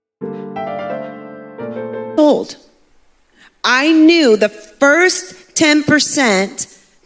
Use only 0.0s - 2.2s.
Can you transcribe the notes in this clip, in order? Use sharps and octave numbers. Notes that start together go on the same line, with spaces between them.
D3 G3 A#3
E5 G5
D5 F5
D5 F5
D3 A3 C5 E5
A#2 A3 A#4 D5
A4 C5
A4 C5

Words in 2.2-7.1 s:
old, I knew the first 10%